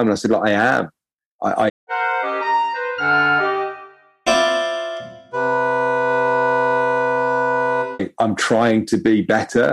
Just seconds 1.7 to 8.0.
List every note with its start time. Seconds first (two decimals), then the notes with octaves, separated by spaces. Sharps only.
1.88 A#4 C5 F#5
2.22 C#4 G4 D#5
2.41 A#5
2.74 B4 C5
2.99 F#2 D3 D4 F#5 G#5 F6
3.38 G4 D#5
4.27 E4 F4 C5 D5
5.33 C3 B4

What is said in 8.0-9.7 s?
I, am trying to be better.